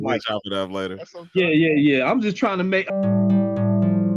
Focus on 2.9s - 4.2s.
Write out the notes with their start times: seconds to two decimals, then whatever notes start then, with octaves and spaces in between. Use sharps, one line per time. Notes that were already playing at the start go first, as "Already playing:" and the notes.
Already playing: G3
3.03 A2
3.30 G3
3.56 A2
3.82 F3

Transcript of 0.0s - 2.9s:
We'll mic. chop it up later. Yeah, yeah, yeah. I'm just trying to make.